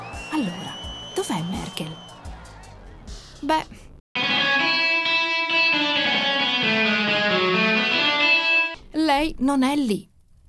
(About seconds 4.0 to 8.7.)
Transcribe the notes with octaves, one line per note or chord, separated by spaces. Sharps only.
B3
C#4
B3
C#4
E4
E4
E4
D4
C#4
B3
C#4
B3
A3
G#3
G#3
F#3
A3
B3
E4
D4
E4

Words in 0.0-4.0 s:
Allora, dov'è Merkel? Beh,